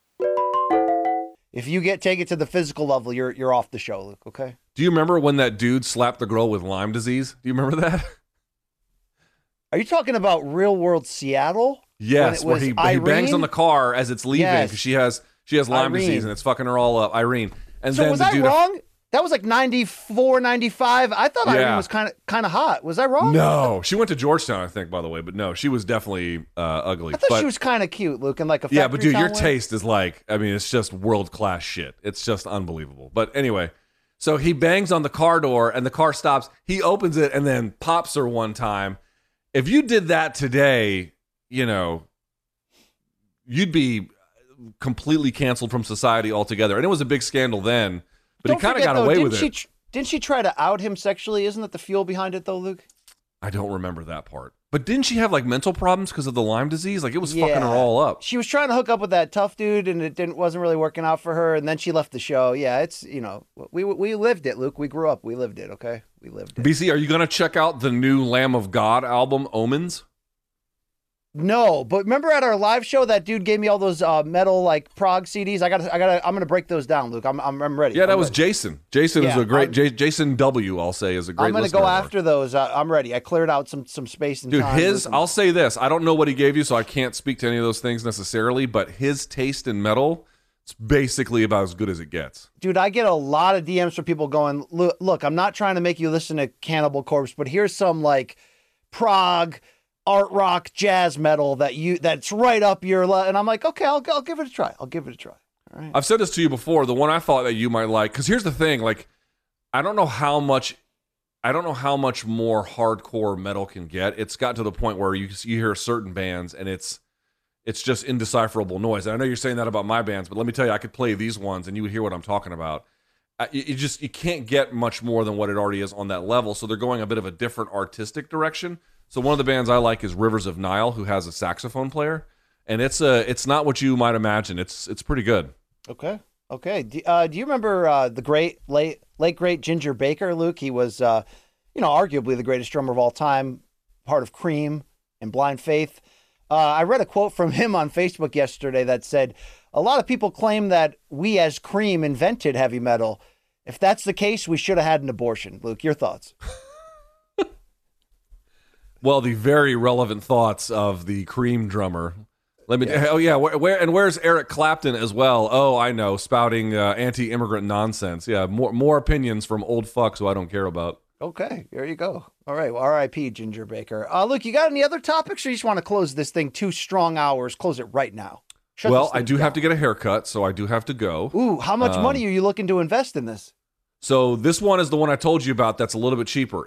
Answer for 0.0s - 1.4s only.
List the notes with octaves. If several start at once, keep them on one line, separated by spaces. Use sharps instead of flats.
F#4 B4 D5
B5
C6
E4 A4 C5 F#5
F5
F#5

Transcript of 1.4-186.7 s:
If you get take it to the physical level, you're you're off the show, Luke. Okay. Do you remember when that dude slapped the girl with Lyme disease? Do you remember that? Are you talking about real world Seattle? Yes, it where he, he bangs on the car as it's leaving Yes. she has she has Lyme Irene. disease and it's fucking her all up. Irene, and so then was the I dude. wrong? That was like 94, 95. I thought Irene was kind of kind of hot. Was I wrong? No, she went to Georgetown, I think, by the way, but no, she was definitely uh, ugly. I thought but, she was kind of cute, Luke, and like a yeah, but dude, your wear. taste is like, I mean, it's just world class shit. It's just unbelievable. But anyway, so he bangs on the car door and the car stops. He opens it and then pops her one time. If you did that today, you know, you'd be completely canceled from society altogether. And it was a big scandal then, but Don't he kind of got though, away with she, it. Didn't she try to out him sexually? Isn't that the fuel behind it, though, Luke? I don't remember that part. But didn't she have like mental problems because of the Lyme disease? Like it was fucking her all up. She was trying to hook up with that tough dude, and it didn't wasn't really working out for her. And then she left the show. Yeah, it's you know we we lived it, Luke. We grew up. We lived it. Okay, we lived it. BC, are you gonna check out the new Lamb of God album, Omens? No, but remember at our live show, that dude gave me all those uh, metal like prog CDs. I got, I got, I'm gonna break those down, Luke. I'm, I'm, I'm ready. Yeah, that I'm was ready. Jason. Jason is a great J- Jason W. I'll say is a great. I'm gonna go of after those. Uh, I'm ready. I cleared out some some space and time. Dude, time. his. I'll say this. I don't know what he gave you, so I can't speak to any of those things necessarily, but his taste in metal it's basically about as good as it gets. dude, I get a lot of DMs from people going, look, look, I'm not trying to make you listen to Cannibal Corpse, but here's some like prog, art rock, jazz metal that you that's right up your le-. and I'm like, okay, I'll I'll give it a try. I'll give it a try. All right. I've said this to you before. The one I thought that you might like, because here's the thing: like, I don't know how much, I don't know how much more hardcore metal can get. It's got to the point where you you hear certain bands and it's it's just indecipherable noise. And I know you're saying that about my bands, but let me tell you, I could play these ones and you would hear what I'm talking about. You just you can't get much more than what it already is on that level. So they're going a bit of a different artistic direction. So one of the bands I like is Rivers of Nihil, who has a saxophone player, and it's a it's not what you might imagine. It's it's pretty good. Okay. Okay. Do, uh, do you remember uh, the great late late great Ginger Baker, Luke? He was, uh, you know, arguably the greatest drummer of all time, part of Cream and Blind Faith. Uh, I read a quote from him on Facebook yesterday that said, "A lot of people claim that we as Cream invented heavy metal. If that's the case, we should have had an abortion." Luke, your thoughts? Well, the very relevant thoughts of the Cream drummer. Let me. Oh yeah, where, where and where's Eric Clapton as well? Oh, I know, spouting uh, anti-immigrant nonsense. Yeah, more more opinions from old fucks who I don't care about. Okay, there you go. All right, well, R.I.P. Ginger Baker. Uh, Luke, you got any other topics, or you just want to close this thing? Two strong hours. Close it right now. Shut well, I do have to get a haircut, so I do have to go. Ooh, how much Um, money are you looking to invest in this? So this one is the one I told you about. That's a little bit cheaper.